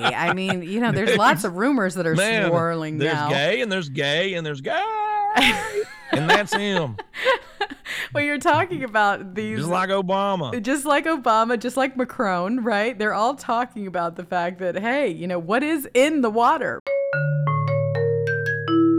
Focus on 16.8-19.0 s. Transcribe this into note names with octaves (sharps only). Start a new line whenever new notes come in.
C#5
D3
A2
C#5
A#4
G6
G#6
E4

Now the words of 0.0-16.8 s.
I mean, you know, there's lots of rumors that are Man, swirling there's now. There's gay and there's gay and there's gay and that's him Well, you're talking about these just like obama just like Obama, just like Macron, right? They're all talking about the fact that, hey, you know, what is in the water?